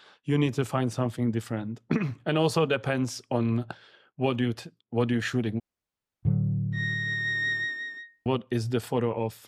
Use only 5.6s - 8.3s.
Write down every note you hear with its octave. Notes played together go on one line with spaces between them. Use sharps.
A2 D3 F#3
A#6